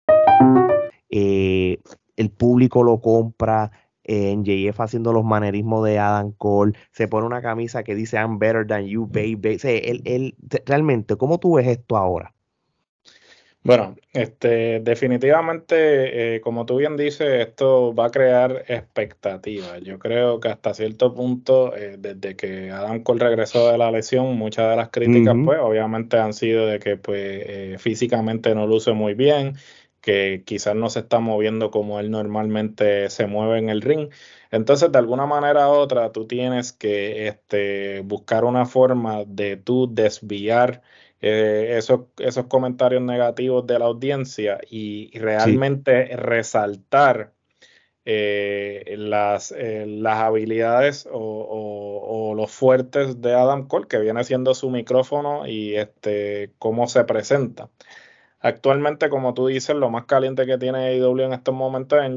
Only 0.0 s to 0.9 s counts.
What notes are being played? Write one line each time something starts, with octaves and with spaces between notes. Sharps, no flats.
D#5
G5
C3
F#4
D5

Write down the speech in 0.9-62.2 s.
eh, el público lo compra, en JF haciendo los manerismos de Adam Cole, se pone una camisa que dice I'm better than you, baby. O él, él, realmente, ¿cómo tú ves esto ahora? Bueno, este, definitivamente, eh, como tú bien dices, esto va a crear expectativas. Yo creo que hasta cierto punto, eh, desde que Adam Cole regresó de la lesión, muchas de las críticas, uh -huh. pues, obviamente han sido de que, pues, eh, físicamente no luce muy bien, que quizás no se está moviendo como él normalmente se mueve en el ring. Entonces, de alguna manera u otra, tú tienes que este, buscar una forma de tú desviar eh, esos, esos comentarios negativos de la audiencia y, y realmente sí. resaltar eh, las, eh, las habilidades o, o, o, los fuertes de Adam Cole, que viene siendo su micrófono y este, cómo se presenta. Actualmente, como tú dices, lo más caliente que tiene AEW en estos momentos es en